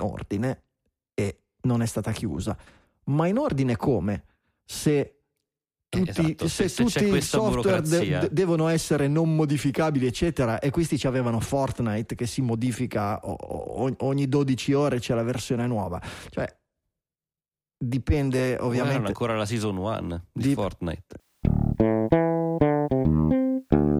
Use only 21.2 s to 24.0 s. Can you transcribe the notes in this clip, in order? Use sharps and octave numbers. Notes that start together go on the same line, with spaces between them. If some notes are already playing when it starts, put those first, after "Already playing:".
D1
A2
E3
D3
C3
D#2
C4
D2